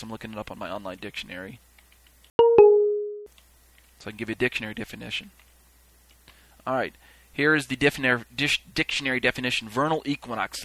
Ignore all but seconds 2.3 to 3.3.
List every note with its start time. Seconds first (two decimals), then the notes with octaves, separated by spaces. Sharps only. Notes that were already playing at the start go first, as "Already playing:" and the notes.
2.39 A#4
2.58 G#4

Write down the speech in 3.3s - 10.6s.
so I can give you a dictionary definition. All right. Here is the dictionary definition vernal equinox.